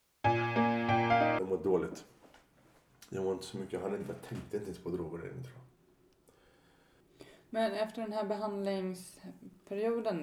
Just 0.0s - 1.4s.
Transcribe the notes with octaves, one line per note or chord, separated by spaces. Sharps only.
A#2 G#5
A#3
A#2 G5
F5
D#4